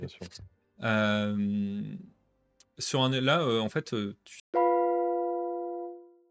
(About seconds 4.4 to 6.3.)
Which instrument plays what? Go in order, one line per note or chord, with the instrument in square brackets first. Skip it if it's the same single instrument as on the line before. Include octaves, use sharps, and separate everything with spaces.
[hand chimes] F4 B4 F5 B5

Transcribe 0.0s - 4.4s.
bien sûr. Sur un là, en fait, tu